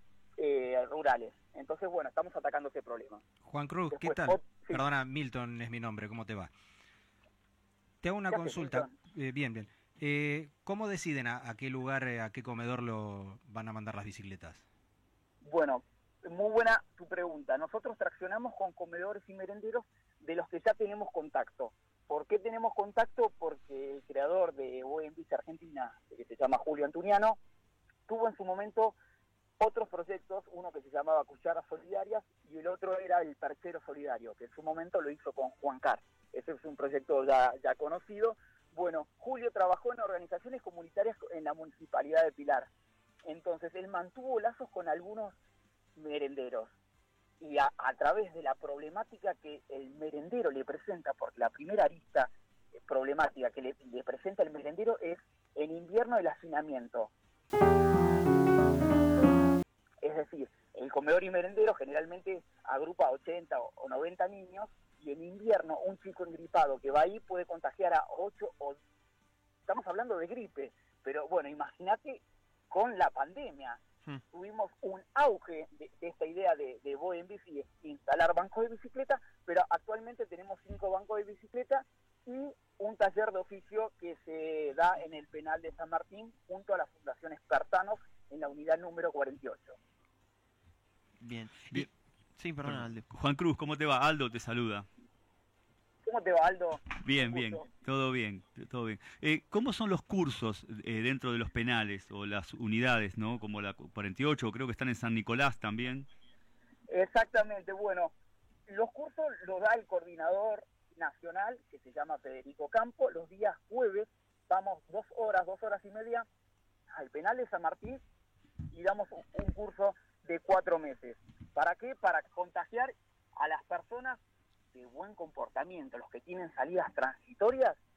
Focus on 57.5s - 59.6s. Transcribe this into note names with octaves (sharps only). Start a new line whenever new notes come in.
G#4
E2 G4
F3
C#3 F#4
F#4
E2
D#4
E2 D4
C4
F3 C#4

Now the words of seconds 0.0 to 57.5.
eh, rurales. Entonces, bueno, estamos atacando ese problema. Juan Cruz, ¿qué tal? sí. Perdona, Milton es mi nombre, ¿cómo te va? Te hago una ¿Qué haces, consulta. Eh, bien, bien. Eh, ¿Cómo deciden a, a qué lugar, eh, a qué comedor lo van a mandar las bicicletas? Bueno, muy buena tu pregunta. Nosotros traccionamos con comedores y merenderos de los que ya tenemos contacto. ¿Por qué tenemos contacto? Porque el creador de Bici Argentina, que se llama Julio Antuniano, tuvo en su momento otros proyectos, uno que se llamaba Cucharas Solidarias y el otro era el Perchero Solidario, que en su momento lo hizo con Juan Carr. Ese es un proyecto ya, conocido. Bueno, Julio trabajó en organizaciones comunitarias en la municipalidad de Pilar. Entonces, él mantuvo lazos con algunos merenderos. Y a, través de la problemática que el merendero le presenta, porque la primera arista eh, problemática que le, le presenta el merendero es en invierno el hacinamiento.